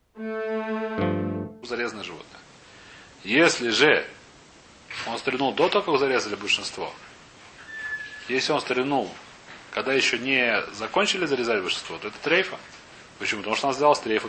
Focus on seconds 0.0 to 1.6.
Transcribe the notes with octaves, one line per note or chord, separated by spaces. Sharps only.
A3
G2 F3